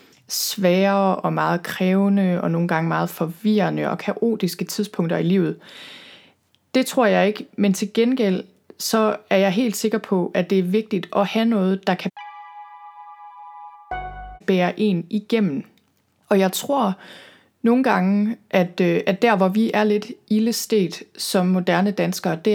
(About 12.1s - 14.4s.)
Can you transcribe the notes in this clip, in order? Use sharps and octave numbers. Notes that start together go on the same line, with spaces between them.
G#5 B5 D6
G1 F#5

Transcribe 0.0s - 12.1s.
svære og meget krævende og nogle gange meget forvirrende og kaotiske tidspunkter i livet. Det tror jeg ikke, men til gengæld så er jeg helt sikker på, at det er vigtigt at have noget, der kan